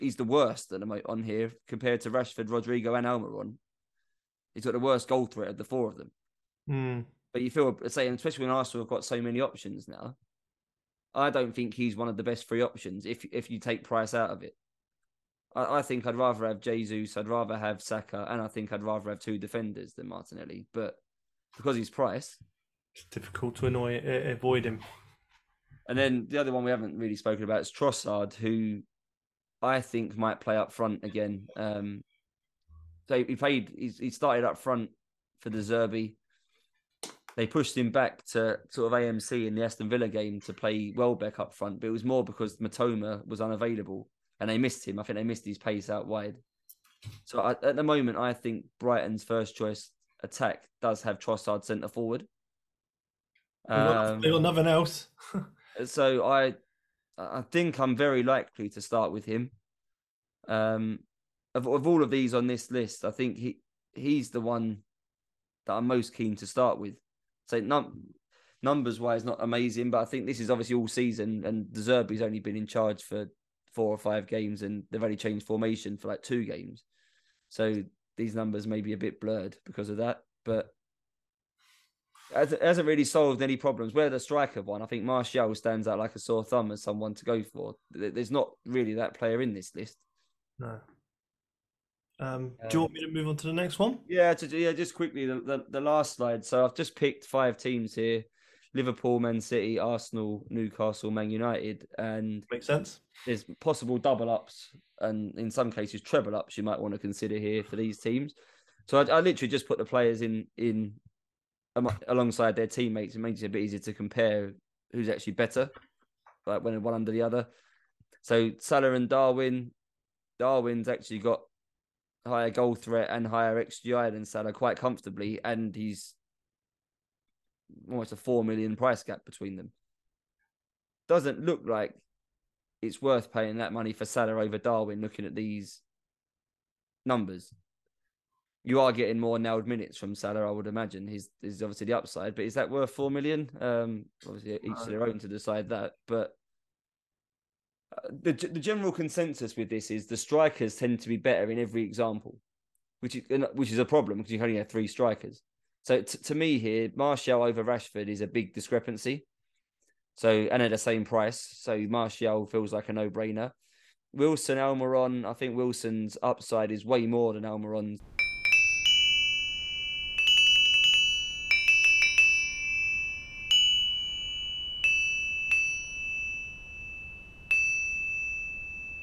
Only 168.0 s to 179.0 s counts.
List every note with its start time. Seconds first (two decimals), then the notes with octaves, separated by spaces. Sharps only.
168.19 D7
168.45 D7
168.52 E7
168.86 F#7
170.18 E7
170.27 F#7
170.37 E7
170.47 F#7
170.56 E7
170.66 F#7
170.74 E7
170.84 F#7
170.94 E7
171.51 D7
171.68 E7
171.84 E7
172.02 D7
172.18 E7
173.51 F#7
174.84 E7
175.51 E7
177.51 E7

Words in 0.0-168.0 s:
he's the worst at the on here compared to Rashford, Rodrigo, and Almiron. He's got the worst goal threat of the four of them. Mm. But you feel, say, especially when Arsenal have got so many options now, I don't think he's one of the best free options if if you take price out of it. I, I think I'd rather have Jesus, I'd rather have Saka, and I think I'd rather have two defenders than Martinelli. But because he's price, it's difficult to annoy uh, avoid him. And then the other one we haven't really spoken about is Trossard, who I think might play up front again. Um, so he played. He, started up front for De Zerbi. They pushed him back to sort of AMC in the Aston Villa game to play Welbeck up front, but it was more because Mitoma was unavailable and they missed him. I think they missed his pace out wide. So I, at the moment, I think Brighton's first choice attack does have Trossard centre forward. Um, they got nothing else. so I, I think I'm very likely to start with him. Um, of, of all of these on this list, I think he he's the one that I'm most keen to start with. So num- numbers wise, not amazing, but I think this is obviously all season, and De Zerbi's only been in charge for four or five games, and they've only changed formation for like two games. So these numbers may be a bit blurred because of that, but it hasn't really solved any problems. Where the striker one, I think Martial stands out like a sore thumb as someone to go for. There's not really that player in this list. No. Um, do you want me to move on to the next one? Yeah, to, yeah. Just quickly, the, the, the last slide. So I've just picked five teams here: Liverpool, Man City, Arsenal, Newcastle, Man United, and makes sense. There's possible double ups, and in some cases treble ups. You might want to consider here for these teams. So I, I literally just put the players in in alongside their teammates. It makes it a bit easier to compare who's actually better, like when one under the other. So Salah and Darwin. Darwin's actually got higher goal threat and higher XGI than Salah quite comfortably, and he's almost a four million price gap between them. Doesn't look like it's worth paying that money for Salah over Darwin. Looking at these numbers, you are getting more nailed minutes from Salah, I would imagine. He's is obviously the upside, but is that worth four million? Um, obviously each to their own to decide that, but the the general consensus with this is the strikers tend to be better in every example, which is which is a problem because you only have three strikers. So t- to me here, Martial over Rashford is a big discrepancy. So and at the same price, so Martial feels like a no brainer. Wilson Almiron, I think Wilson's upside is way more than Almiron's,